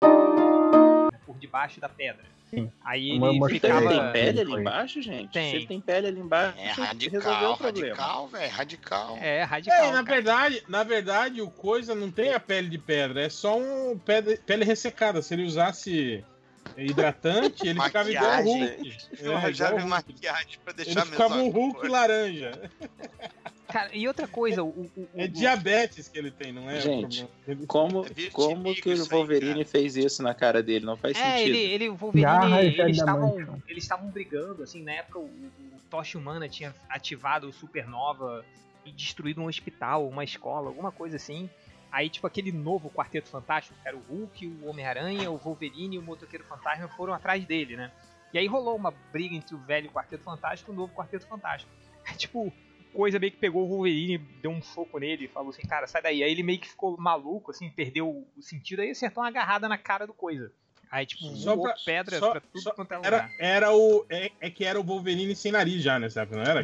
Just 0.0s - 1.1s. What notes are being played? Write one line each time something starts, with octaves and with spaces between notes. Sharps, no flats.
G3 D4 D#4 F4 D#5
F4 F5
A#3 D#4 F4 D#5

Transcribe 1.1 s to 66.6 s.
né, por debaixo da pedra. Sim. Aí Uma ele ficava. tem pele ali embaixo, gente? Tem. Se ele tem pele ali embaixo, É resolveu radical, o problema. radical, velho, radical. É, radical. É, na cara. verdade, na verdade, o coisa não tem a pele de pedra, é só um pele, pele ressecada. Se ele usasse hidratante, ele ficava igual o Maquiagem. Hulk. Eu É, já vi maquiagem pra deixar Ele ficava um. Hulk laranja. Cara, e outra coisa, o. o- o- É diabetes que ele tem, não é? Gente. Ele- Como, É como que o aí, Wolverine cara. fez isso na cara dele? Não faz É, sentido. ele, ele, o Wolverine, Garras eles de estavam, eles estavam brigando, assim, na época o, o Tocha Humana tinha ativado o Supernova e destruído um hospital, uma escola, alguma coisa assim. Aí, tipo, aquele novo Quarteto Fantástico, que era o Hulk, o Homem-Aranha, o Wolverine e o Motoqueiro Fantasma foram atrás dele, né? E aí rolou uma briga entre o velho Quarteto Fantástico e o novo Quarteto Fantástico. tipo, coisa meio que pegou o Wolverine, deu um soco nele e falou assim, cara, sai daí. Aí ele meio que ficou maluco, assim, perdeu o sentido, aí acertou uma agarrada na cara do coisa. Aí, tipo, Só voou pra- pedra só- pra tudo só- quanto é Era, lugar. era o. É, é que era o Wolverine sem nariz já nessa época, não era?